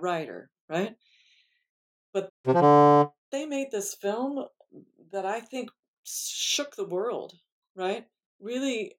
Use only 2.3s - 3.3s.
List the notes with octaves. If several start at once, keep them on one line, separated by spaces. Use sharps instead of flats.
C3
F3
D3